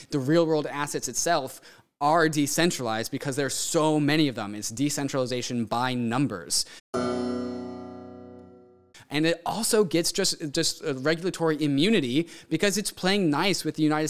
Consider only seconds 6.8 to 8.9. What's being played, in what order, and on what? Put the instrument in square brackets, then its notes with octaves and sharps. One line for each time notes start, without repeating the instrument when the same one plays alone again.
[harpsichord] F#2 B2